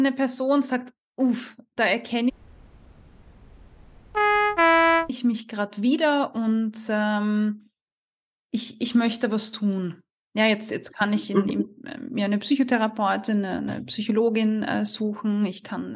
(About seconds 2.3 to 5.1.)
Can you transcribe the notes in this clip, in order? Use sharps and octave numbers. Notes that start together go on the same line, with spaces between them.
G#4
E4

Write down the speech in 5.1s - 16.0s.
ich mich gerade wieder und ähm, ich, ich möchte was tun. Ja, jetzt, jetzt kann ich in, in, äh, mir eine Psychotherapeutin, eine, eine Psychologin äh, suchen, ich kann